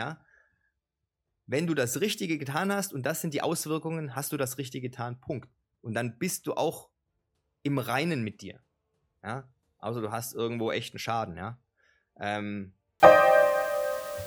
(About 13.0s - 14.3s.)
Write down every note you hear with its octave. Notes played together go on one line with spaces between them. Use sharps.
C5 D5 D#5 G5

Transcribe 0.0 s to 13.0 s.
ja. Wenn du das Richtige getan hast und das sind die Auswirkungen, hast du das Richtige getan, Punkt. Und dann bist du auch im Reinen mit dir. Ja, außer du hast irgendwo echten Schaden, ja. Ähm,